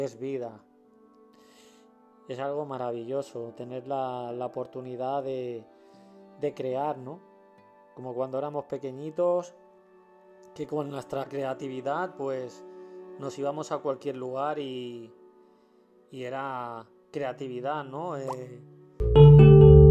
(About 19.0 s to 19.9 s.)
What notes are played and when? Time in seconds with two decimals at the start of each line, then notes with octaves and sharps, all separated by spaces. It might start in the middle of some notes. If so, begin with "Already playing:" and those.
Already playing: A#1
19.16 D3 A4
19.39 A3 G4
19.61 D2 A4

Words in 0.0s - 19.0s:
es vida. Es algo maravilloso tener la, la oportunidad de, de crear, ¿no? como cuando éramos pequeñitos, que con nuestra creatividad pues nos íbamos a cualquier lugar y, y era creatividad, ¿no? Eh,